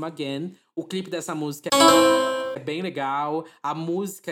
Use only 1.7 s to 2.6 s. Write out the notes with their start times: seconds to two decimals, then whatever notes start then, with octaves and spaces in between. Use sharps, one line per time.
1.72 C#4
1.80 E4
1.88 C4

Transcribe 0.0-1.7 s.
Again. O clipe dessa música